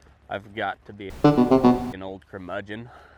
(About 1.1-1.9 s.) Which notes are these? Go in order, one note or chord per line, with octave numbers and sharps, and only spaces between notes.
D3
B2
C3
B2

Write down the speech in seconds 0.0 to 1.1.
I've got to be